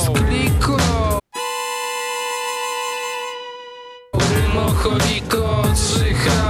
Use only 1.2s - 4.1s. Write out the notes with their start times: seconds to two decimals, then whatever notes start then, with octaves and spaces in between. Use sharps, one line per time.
1.35 B4 A5 B5 C6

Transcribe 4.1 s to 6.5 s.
Rymocholiko, 3H